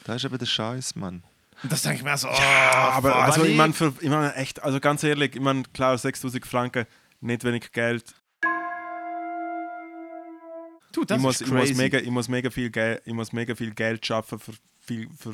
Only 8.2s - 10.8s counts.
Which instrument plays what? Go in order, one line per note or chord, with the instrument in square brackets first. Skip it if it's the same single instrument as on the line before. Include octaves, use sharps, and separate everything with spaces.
[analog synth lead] E4 [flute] F5 [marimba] C6 G#6